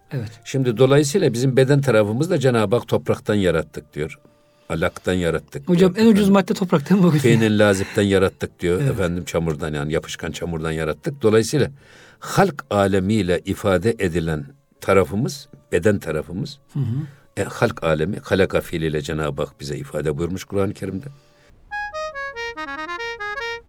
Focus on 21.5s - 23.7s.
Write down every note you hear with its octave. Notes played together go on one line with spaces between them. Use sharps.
G#5
D#5
C#5
A#4
D#4
C#4
D#4
F4
A#4
G#4
C#5
A#4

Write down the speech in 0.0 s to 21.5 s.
Evet. Şimdi dolayısıyla bizim beden tarafımız da Cenab-ı Hak topraktan yarattık diyor. Alaktan yarattık Hocam diyor. en ucuz madde toprak değil mi bugün? Feynin lazipten yarattık diyor. Efendim çamurdan yani yapışkan çamurdan yarattık. Dolayısıyla halk alemiyle ifade edilen tarafımız, beden tarafımız, e, halk alemi, halaka fiiliyle Cenab-ı Hak bize ifade buyurmuş Kur'an-ı Kerim'de.